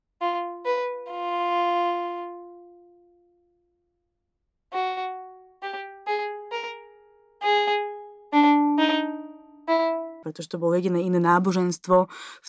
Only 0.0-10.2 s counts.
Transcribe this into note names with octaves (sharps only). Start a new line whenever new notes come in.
F4
B4
F4
F#4
G4
G#4
A#4
G#4
D4
D#4
E4